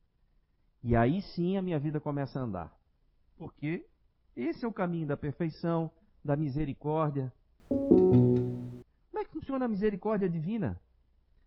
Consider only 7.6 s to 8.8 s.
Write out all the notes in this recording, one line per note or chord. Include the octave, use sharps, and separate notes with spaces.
C#4
F#3
B2